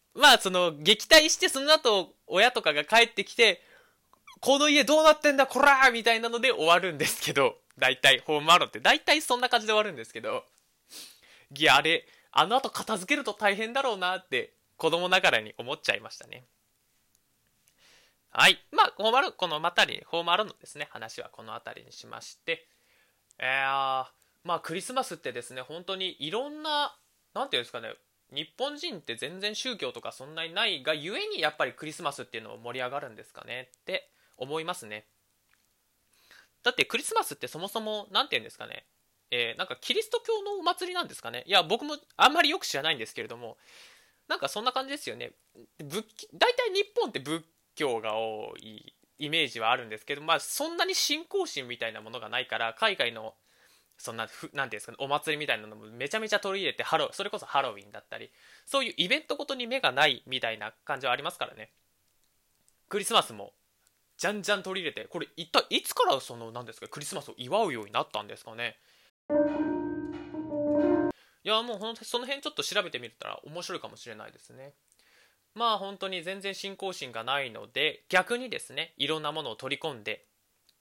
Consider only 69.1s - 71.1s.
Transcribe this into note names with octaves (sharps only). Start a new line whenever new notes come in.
D4
D#4
D#4
F4
D#4
D4
D4
D#4
F4
D#4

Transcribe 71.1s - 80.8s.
いや、もうほん、その辺ちょっと調べてみたら面白いかもしれないですね。まあ本当に全然信仰心がないので、逆にですね、いろんなものを取り込んで、